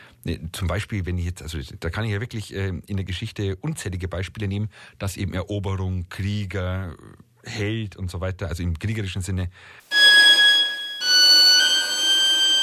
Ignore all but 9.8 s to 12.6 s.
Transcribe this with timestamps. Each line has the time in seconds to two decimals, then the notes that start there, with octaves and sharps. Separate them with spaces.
9.94 G#6
11.05 F#6
11.60 G6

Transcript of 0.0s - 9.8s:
Ne, zum Beispiel, wenn ich jetzt, also da kann ich ja wirklich äh, in der Geschichte unzählige Beispiele nehmen, dass eben Eroberung, Krieger, Held und so weiter, also im kriegerischen Sinne